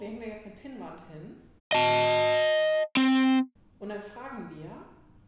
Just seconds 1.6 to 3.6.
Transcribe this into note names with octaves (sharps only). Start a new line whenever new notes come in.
D#5 A5
C4